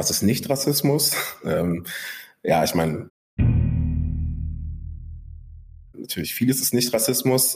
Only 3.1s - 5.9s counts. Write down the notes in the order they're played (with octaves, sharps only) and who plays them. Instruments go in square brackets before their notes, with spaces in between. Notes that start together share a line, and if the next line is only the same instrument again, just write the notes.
[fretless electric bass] E1 D#2 A#2 B3